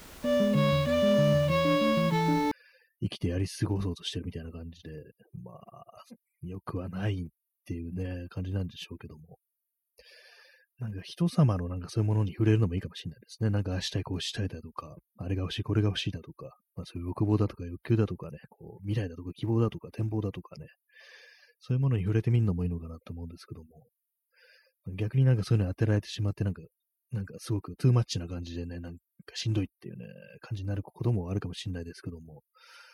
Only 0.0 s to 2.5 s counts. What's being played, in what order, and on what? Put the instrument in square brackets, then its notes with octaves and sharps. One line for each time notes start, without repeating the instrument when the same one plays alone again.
[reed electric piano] B3 [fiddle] D5
[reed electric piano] G#3
[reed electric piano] D3 [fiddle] C#5
[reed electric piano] E2
[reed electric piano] B3 [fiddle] D5
[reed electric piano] G#3
D3
E2
[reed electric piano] E3 [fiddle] C#5
[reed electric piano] D4
A3
E3
[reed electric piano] E3 [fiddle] A4
[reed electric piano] D4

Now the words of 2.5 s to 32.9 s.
生きてやり過ごそうとしてるみたいな感じで、まあ、良くはないっていうね、感じなんでしょうけども。なんか人様のなんかそういうものに触れるのもいいかもしれないですね。なんかああしたい、こうしたいだとか、あれが欲しい、これが欲しいだとか、まあそういう欲望だとか欲求だとかね、こう未来だとか希望だとか展望だとかね、そういうものに触れてみるのもいいのかなと思うんですけども、逆になんかそういうのに当てられてしまって、なんか、なんかすごくトゥーマッチな感じでね、なんかしんどいっていうね、感じになることもあるかもしれないですけども、